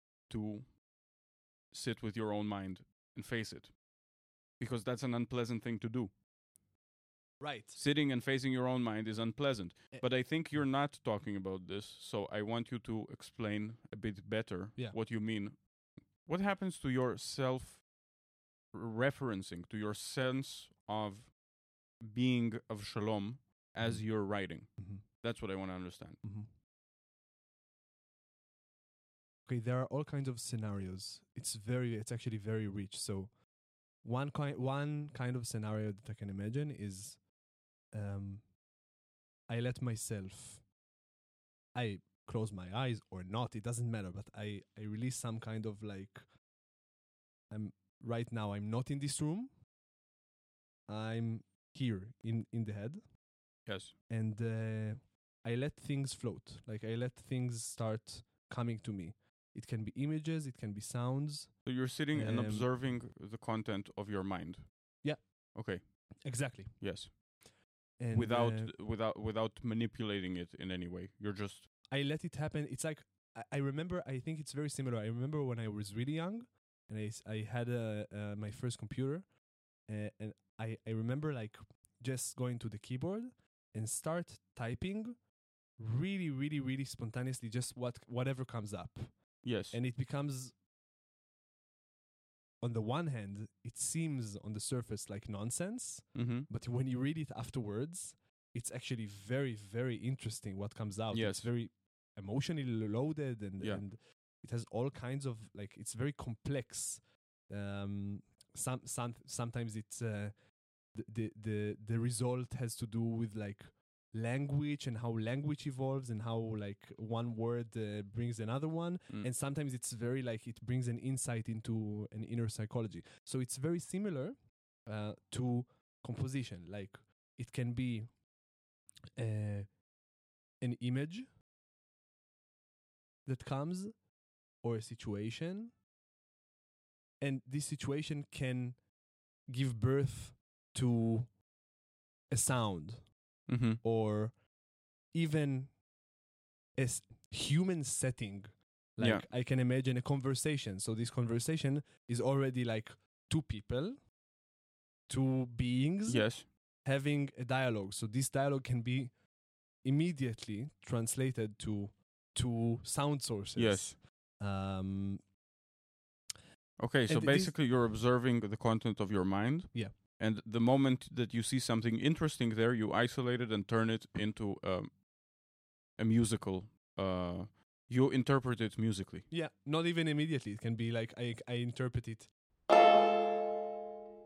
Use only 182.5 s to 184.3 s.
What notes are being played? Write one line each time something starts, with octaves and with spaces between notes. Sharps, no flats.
G#3 F4 A4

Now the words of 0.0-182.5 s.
to sit with your own mind and face it because that's an unpleasant thing to do right. sitting and facing your own mind is unpleasant Eh. but i think you're not talking about this so i want you to explain a bit better Yeah. what you mean what happens to your self referencing to your sense of being Avshalom as Mhm. you're writing Mhm. that's what i want to understand Mhm. Okay, there are all kinds of scenarios. It's very, it's actually very rich. So, one kind, one kind of scenario that I can imagine is, um, I let myself, I close my eyes or not. It doesn't matter. But I, I release some kind of like, I'm right now. I'm not in this room. I'm here in in the head yes and uh, I let things float. Like I let things start coming to me. It can be images, it can be sounds. So you're sitting and Um, observing the content of your mind. Yeah. Okay. Exactly. Yes. And without uh, without without manipulating it in any way. You're just I let it happen. It's like I, remember. I think it's very similar. I remember when I was really young, and I, I had uh, uh, my first computer, uh, and I I remember like just going to the keyboard and start typing, really really really spontaneously, just what whatever comes up. yes. and it becomes on the one hand it seems on the surface like nonsense mm-hmm. but when you read it afterwards it's actually very very interesting what comes out Yes. it's very emotionally loaded and, Yeah. and it has all kinds of like it's very complex um some some sometimes it's uh the, the the result has to do with like language and how language evolves and how like one word uh, brings another one. Mm. and sometimes it's very like it brings an insight into an inner psychology. So it's very similar uh, to composition. Like it can be uh, an image that comes or a situation and this situation can give birth to a sound hmm or even a human setting like Yeah. i can imagine a conversation so this conversation is already like two people two beings Yes. having a dialogue so this dialogue can be immediately translated to to sound sources Yes. um Okay, so And this- basically you're observing the content of your mind. Yeah. And the moment that you see something interesting there, you isolate it and turn it into um, a musical. Uh, you interpret it musically. Yeah, not even immediately. It can be like I I interpret it